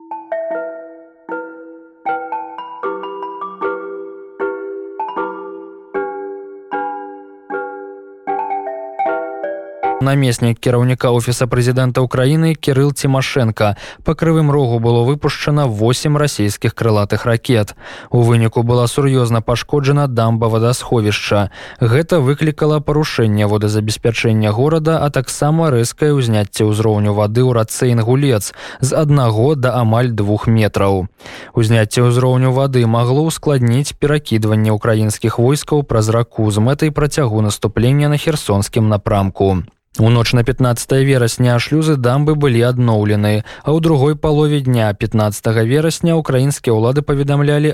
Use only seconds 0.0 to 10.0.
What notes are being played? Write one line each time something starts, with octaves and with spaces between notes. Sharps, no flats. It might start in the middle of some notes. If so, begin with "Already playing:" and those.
Already playing: E4
A5
E5
E4 B4 E5
E4 B4
E4 B4 G5
A5
B5
E4 G4 B4 D6
B5
B5
D6
E4 G4 B4 D6
E4 G4 B4
A5
B5
E4 G4 B4 D6
D4 G4 B4
D4 G4 B4 B5
D4 G4 B4
D4 G4 B4 G5
A5
G5
E5
G5
E4 G4 B4 E5
D5
E4 G4 B4 G5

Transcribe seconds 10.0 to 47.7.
намеснік кіраўніка офіса прэзідэнта украіны кирилл цімаш лукашенко по крывым рогу было выпушчана 8 расійскіх крылатых ракет. У выніку была сур'ёзна пашкоджана дамба вадасховішча гэта выклікала парушэнне водазабеспячэння горада а таксама рэзкае ўзняцце ўзроўню вады ў рацэ інгулец з аднаго да амаль двух метраў. Узняцце ўзроўню вады магло ускладніць перакідванне украінскіх войскаў праз раку з мэтай працягу наступлення на херсонскім напрамку У ноч на 15 верасня шлюзы дамбы былі адноўлены, а ў другой палове дня 15 верасня украінскія ўлады паведамлялі